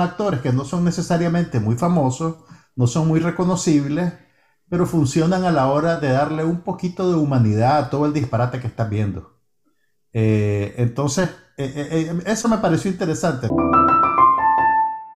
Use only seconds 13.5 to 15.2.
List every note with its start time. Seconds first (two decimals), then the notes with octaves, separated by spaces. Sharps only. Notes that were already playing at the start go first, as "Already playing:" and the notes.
Already playing: E2 D3 C4 E4
13.58 D6
13.73 E6
13.88 E6
14.03 D6
14.18 C6
14.38 A5
14.58 A5